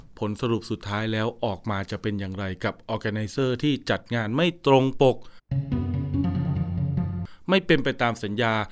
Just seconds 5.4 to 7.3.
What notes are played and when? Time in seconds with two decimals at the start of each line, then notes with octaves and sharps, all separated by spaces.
5.51 C#3
5.72 F#2 B3
5.94 C#3
6.13 F#2 C#4
6.24 F3
6.35 C#3 F3
6.45 D#3
6.55 F#2 F3
6.77 C#3
6.97 F#2 F3